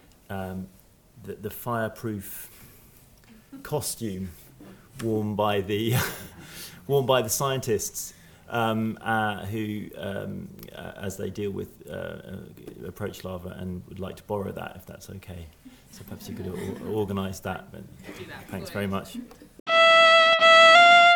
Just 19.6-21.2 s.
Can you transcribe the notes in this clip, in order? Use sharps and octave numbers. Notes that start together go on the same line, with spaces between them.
E5
E5
F5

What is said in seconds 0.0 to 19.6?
um, the, the fireproof costume worn by the worn by the scientists um, uh, who, um, uh, as they deal with uh, uh, approach lava, and would like to borrow that if that's okay. So perhaps you could or- organise that. But thanks very much.